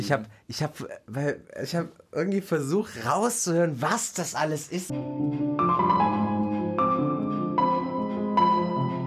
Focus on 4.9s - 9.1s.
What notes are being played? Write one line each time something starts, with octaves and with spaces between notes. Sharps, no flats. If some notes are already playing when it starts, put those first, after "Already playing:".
Already playing: C3 D4
D4
D3
D4
F2 D6
C6
G3 B5
B5
G#2 G#5
G#2
G#2
F3
C4 D6
D3
G#3
F3
C4 B5
C4
G#3
G#3
F3 B5
F3
C3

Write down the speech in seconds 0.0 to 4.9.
Ich habe, ich weil ich habe irgendwie versucht rauszuhören, was das alles ist.